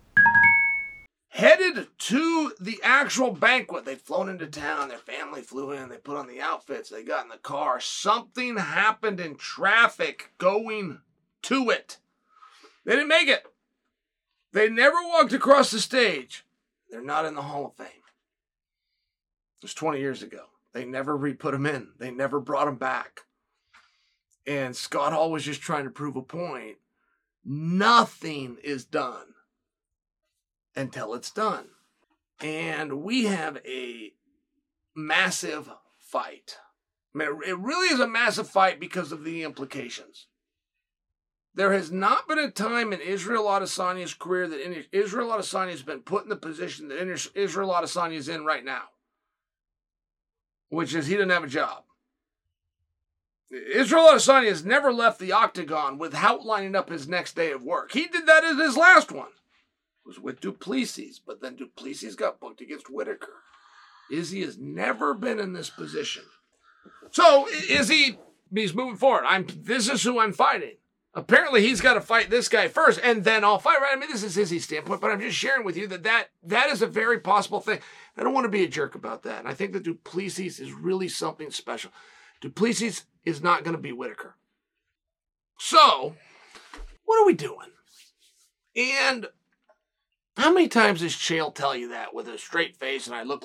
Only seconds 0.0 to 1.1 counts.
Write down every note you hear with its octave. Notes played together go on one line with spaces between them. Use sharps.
G#6
A#5
G#6
C#7